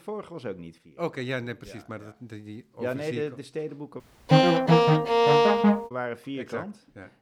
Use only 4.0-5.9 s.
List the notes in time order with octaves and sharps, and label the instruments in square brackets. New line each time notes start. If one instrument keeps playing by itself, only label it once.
[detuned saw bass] D#3 [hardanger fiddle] C4
[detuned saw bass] F3
E3
[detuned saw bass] E3 [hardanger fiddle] A#3
[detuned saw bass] D#3
[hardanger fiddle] A#3
[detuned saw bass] D3
G#3
G#3